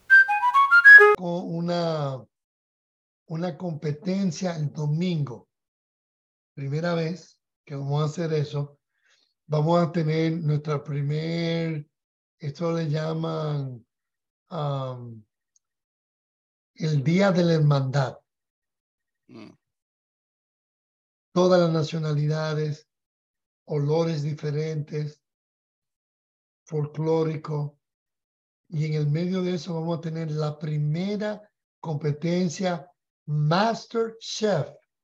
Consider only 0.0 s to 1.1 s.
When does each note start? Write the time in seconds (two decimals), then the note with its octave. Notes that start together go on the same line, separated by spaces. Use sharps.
0.10 G6
0.28 G#5
0.42 B5
0.54 C#6
0.71 F6
0.84 G#6
1.00 G#4